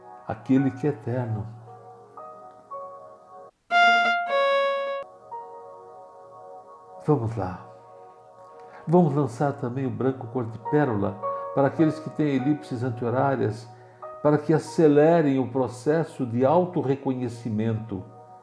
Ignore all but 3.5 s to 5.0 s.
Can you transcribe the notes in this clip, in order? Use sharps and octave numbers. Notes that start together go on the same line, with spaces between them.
F5
C#5